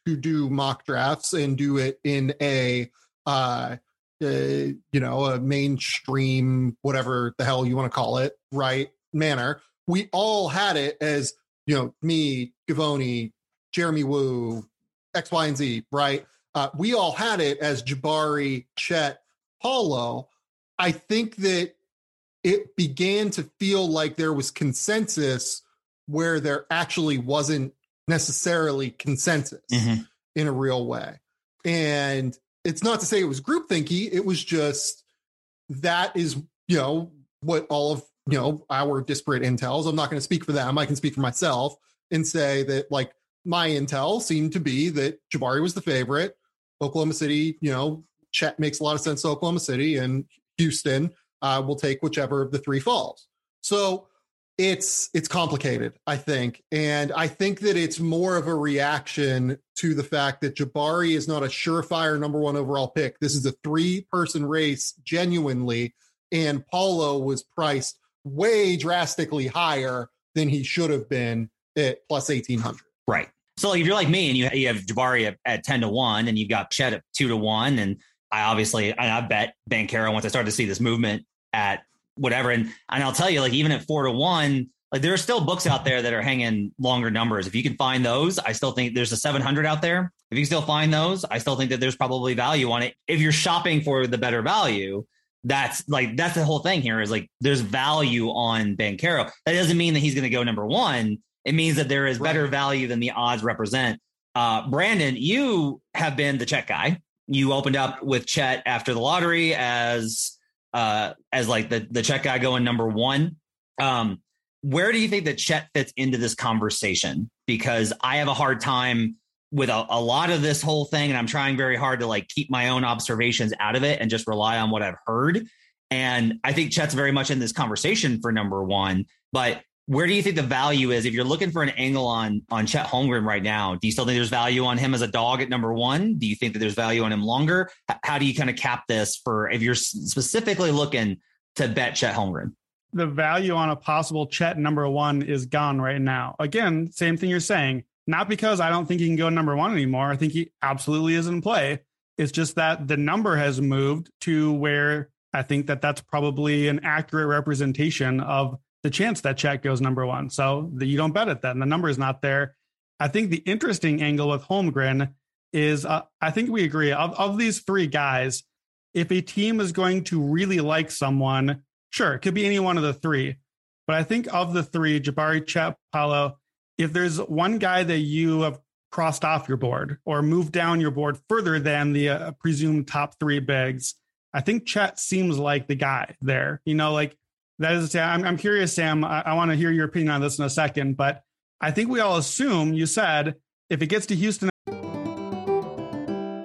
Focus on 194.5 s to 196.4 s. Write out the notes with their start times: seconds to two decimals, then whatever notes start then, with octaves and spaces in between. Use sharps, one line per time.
194.67 G4
194.71 G2 A#4
194.83 E3 E4
194.94 D4
195.01 G2 E4
195.16 G3 E4
195.32 G2 F#4
195.47 E3 G4
195.62 D2 F#4
195.77 C#3 E4
195.93 D2 D4
196.08 G3 E4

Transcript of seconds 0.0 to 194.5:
who do mock drafts and do it in a uh, uh, you know, a mainstream, whatever the hell you want to call it, right? manner, we all had it as, you know, me, Givony, Jeremy Woo, X, Y, and Z, right? Uh, we all had it as Jabari, Chet, Paolo. I think that it began to feel like there was consensus where there actually wasn't necessarily consensus mm-hmm. in a real way. And it's not to say it was groupthinky, it was just that is, you know, what all of you know our disparate intels i'm not going to speak for them i can speak for myself and say that like my intel seemed to be that jabari was the favorite. Oklahoma city you know chet makes a lot of sense to oklahoma city and houston uh, will take whichever of the three falls. So it's it's complicated i think. And i think that it's more of a reaction to the fact that jabari is not a surefire number one overall pick. This is a three person race genuinely and paolo was priced way drastically higher than he should have been at plus 1800. Right. So like if you're like me and you, you have Jabari at, at 10 to 1 and you've got Chet at 2 to 1 and I obviously I, bet Banchero once I started to see this movement at whatever and and I'll tell you like even at 4 to 1 like there are still books out there that are hanging longer numbers. If you can find those, I still think there's a 700 out there. If you can still find those, I still think that there's probably value on it. If you're shopping for the better value, that's like that's the whole thing here is like there's value on Banchero. That doesn't mean that he's going to go number one. It means that there is better value than the odds represent. Uh, Brandon, you have been the Chet guy. You opened up with Chet after the lottery as uh, as like the the Chet guy going number one. Um, where do you think that Chet fits into this conversation? Because I have a hard time with a, a, lot of this whole thing and i'm trying very hard to like keep my own observations out of it and just rely on what i've heard and i think chet's very much in this conversation for number one but where do you think the value is if you're looking for an angle on on Chet Holmgren right now? Do you still think there's value on him as a dog at number one? Do you think that there's value on him longer? How do you kind of cap this for if you're specifically looking to bet Chet Holmgren? The value on a possible Chet number one is gone right now. Again, same thing you're saying. Not because I don't think he can go number one anymore. I think he absolutely is in play. It's just that the number has moved to where I think that that's probably an accurate representation of the chance that Chet goes number one. So the, you don't bet at that, and The number is not there. I think the interesting angle with Holmgren is uh, I think we agree of, of these three guys, if a team is going to really like someone, sure, it could be any one of the three. But I think of the three, Jabari, Chet, Paolo, if there's one guy that you have crossed off your board or moved down your board further than the uh, presumed top three bigs, I think Chet seems like the guy there. You know, like that is, I'm, I'm curious, Sam. I, I want to hear your opinion on this in a second, but I think we all assume you said if it gets to Houston